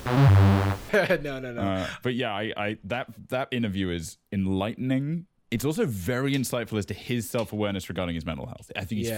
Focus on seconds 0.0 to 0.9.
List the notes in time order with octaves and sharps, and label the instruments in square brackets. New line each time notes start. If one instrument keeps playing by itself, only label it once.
[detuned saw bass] B2
C#3
G2